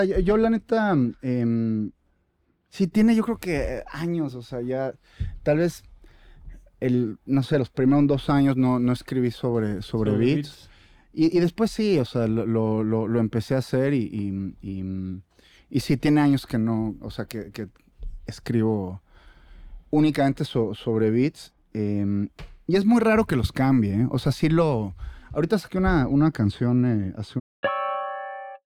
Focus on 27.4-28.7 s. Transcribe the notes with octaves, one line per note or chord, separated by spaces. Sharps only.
C#5 D5 G5 C#6 E6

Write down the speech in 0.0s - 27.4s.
yo, yo la neta, em, sí tiene yo creo que años, o sea, ya, tal vez, el, no sé, los primeros dos años no, no escribí sobre, sobre, beats. Y, y después sí, o sea, lo, lo- lo- lo empecé a hacer y, y, y- y sí tiene años que no, o sea, que, que escribo únicamente so- sobre beats. eh, y es muy raro que los cambie, ¿eh? o sea, sí lo... Ahorita saqué una, una canción eh, hace